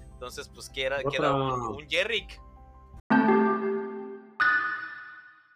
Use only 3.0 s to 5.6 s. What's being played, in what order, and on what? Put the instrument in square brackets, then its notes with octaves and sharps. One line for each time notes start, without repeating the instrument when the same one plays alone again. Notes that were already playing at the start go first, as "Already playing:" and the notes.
[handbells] A3 C4 A5 G6
G4
D#6 F#6 A6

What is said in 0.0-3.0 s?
Entonces, pues queda, queda un, un Jerrick.